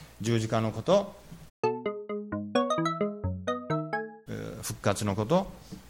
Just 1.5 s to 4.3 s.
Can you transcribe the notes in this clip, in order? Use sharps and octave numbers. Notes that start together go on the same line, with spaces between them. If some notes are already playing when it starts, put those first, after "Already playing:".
B2 A4
G#3
G#3
G#2
B3 C#5
D#5
E3
E5
G#3
F#2
B3 D#5
D#3 E5
A3 G#5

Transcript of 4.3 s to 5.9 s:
復活のこと